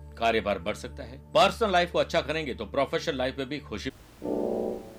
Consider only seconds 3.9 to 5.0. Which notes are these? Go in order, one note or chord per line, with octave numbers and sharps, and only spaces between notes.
B1 A2 G3 D4